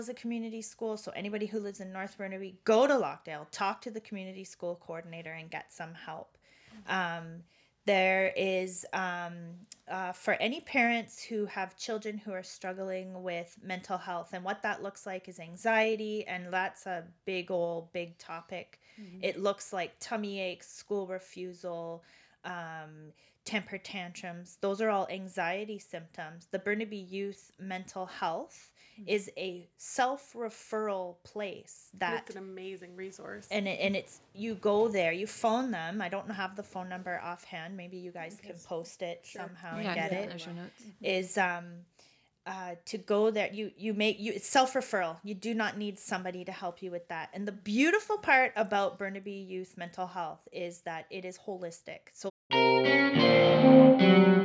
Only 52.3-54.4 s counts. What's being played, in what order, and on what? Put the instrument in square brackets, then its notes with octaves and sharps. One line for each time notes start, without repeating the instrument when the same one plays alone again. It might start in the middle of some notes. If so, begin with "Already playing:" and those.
[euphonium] C3 [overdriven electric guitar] A#4
[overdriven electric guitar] C#4
[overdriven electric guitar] D#2 C5 [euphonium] A#2
[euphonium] C4
[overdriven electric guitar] F#3 [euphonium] G3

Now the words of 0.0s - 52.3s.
is a community school. So, anybody who lives in North Burnaby, go to Lochdale, talk to the community school coordinator, and get some help. Um, there is um, uh, for any parents who have children who are struggling with mental health, and what that looks like is anxiety, and that's a big old big topic. It looks like tummy aches, school refusal, um, temper tantrums. Those are all anxiety symptoms. The Burnaby Youth Mental Health is a self referral place that It's an amazing resource. and it, and it's you go there you phone them i don't have the phone number offhand maybe you guys can post it somehow Yeah, and get yeah, it no show notes. is um uh, to go there. You you make you it's self-referral. You do not need somebody to help you with that. And the beautiful part about burnaby youth mental health is that it is holistic. So